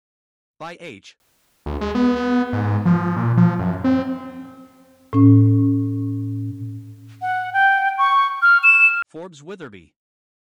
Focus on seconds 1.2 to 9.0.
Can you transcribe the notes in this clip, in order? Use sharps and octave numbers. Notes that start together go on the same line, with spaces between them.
D2
G#3
B3
B3
G#2
F3
A#2
F3
F#2
C4
A2 C#4
F#5
G5
C#6
F6
E7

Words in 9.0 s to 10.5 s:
Forbes Witherby.